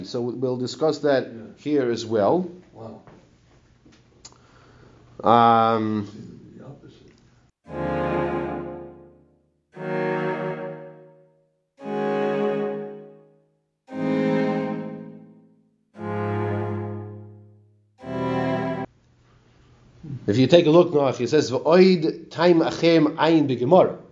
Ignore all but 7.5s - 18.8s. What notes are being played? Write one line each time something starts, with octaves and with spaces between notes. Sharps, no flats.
D#2 D3 F3 G#3 C4
D#3 F#3 A#3
D#3 G#3 C#4 F#4
A2 E3 G#3 C4 D#4
G#2 F3 G#3
E2 B2 G3 C4 E4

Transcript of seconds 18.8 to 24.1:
if you take a look now, he says time achem ayin.